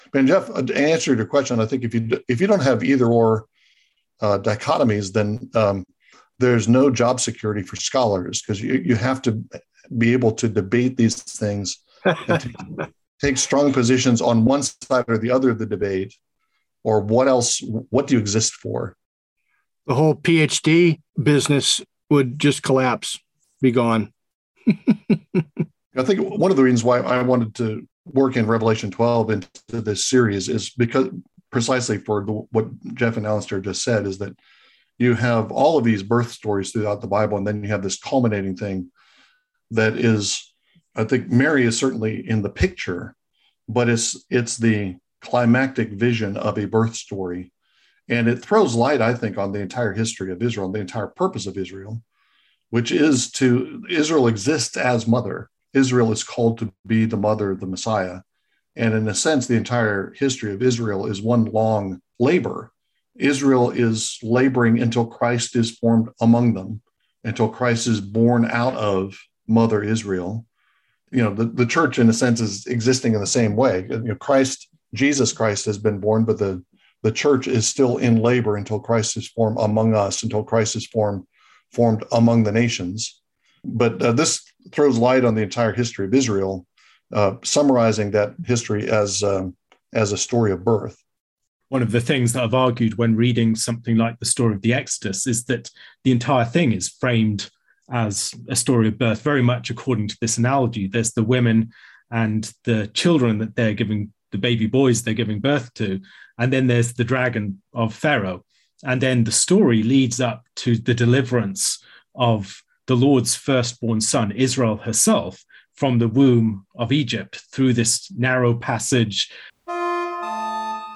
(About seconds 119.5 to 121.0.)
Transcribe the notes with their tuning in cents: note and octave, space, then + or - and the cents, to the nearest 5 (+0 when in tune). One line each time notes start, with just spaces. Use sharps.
F4 +0 D#5 +30
A3 -15 A5 +0 D#6 +0